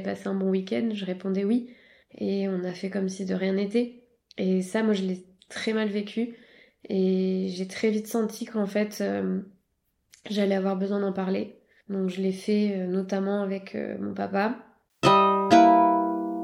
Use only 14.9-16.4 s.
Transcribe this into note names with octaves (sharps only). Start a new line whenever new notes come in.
G3 D#5 E5
A#3 E4 B4